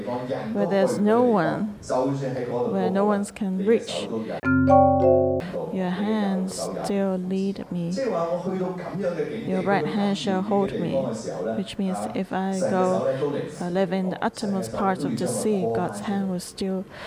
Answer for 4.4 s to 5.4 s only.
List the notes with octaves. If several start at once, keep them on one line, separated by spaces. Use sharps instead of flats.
F#2 C#3 C4 F6
C#5 D5 G5 C#6
F#4 C5 E5